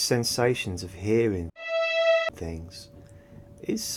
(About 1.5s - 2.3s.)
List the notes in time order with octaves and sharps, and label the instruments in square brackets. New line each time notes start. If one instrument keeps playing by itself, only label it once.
[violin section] E5